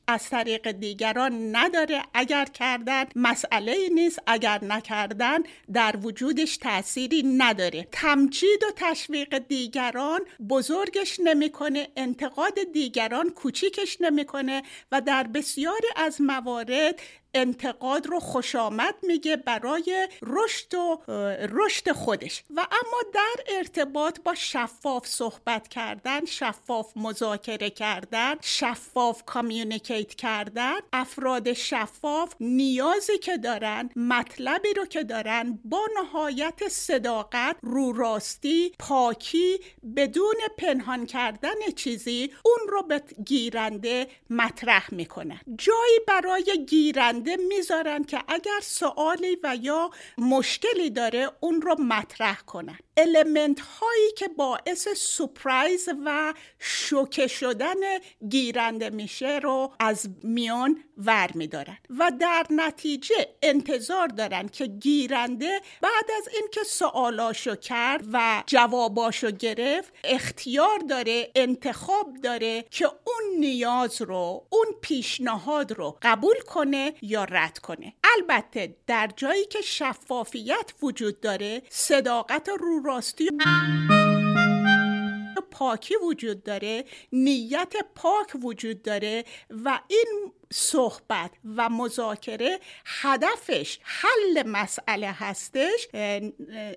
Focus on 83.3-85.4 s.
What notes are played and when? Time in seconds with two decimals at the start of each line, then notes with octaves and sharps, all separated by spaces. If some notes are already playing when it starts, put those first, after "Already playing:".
Already playing: D4
83.40 D#4
83.45 D#3 F4
83.90 G#3 D#5
84.36 G#3 F5
84.66 G5